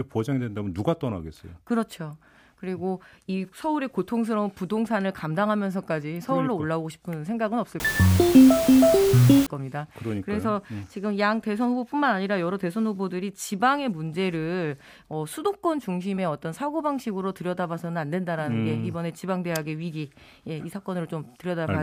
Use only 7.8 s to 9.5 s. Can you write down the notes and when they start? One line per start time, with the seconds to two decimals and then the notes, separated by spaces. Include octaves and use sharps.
7.85 A6
8.00 F#2
8.20 F4
8.35 C4
8.50 E5
8.68 C4
8.82 E5
8.94 G4
9.13 B2
9.30 C#4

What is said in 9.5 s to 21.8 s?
겁니다. 그러니까 그래서 지금 양 대선 후보뿐만 아니라 여러 대선 후보들이 지방의 문제를 어, 수도권 중심의 어떤 사고 방식으로 들여다봐서는 안 된다라는 음. 게 이번에 지방 대학의 위기 예, 이 사건으로 좀 들여다봐야